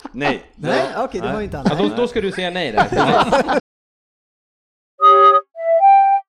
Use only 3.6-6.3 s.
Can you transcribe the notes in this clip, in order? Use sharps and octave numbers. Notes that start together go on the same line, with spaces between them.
G4 C#5 D#6
E5
G5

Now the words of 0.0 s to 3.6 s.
Nej. Nej, okej, det var ju inte Ja, annat. då, då ska du säga nej där.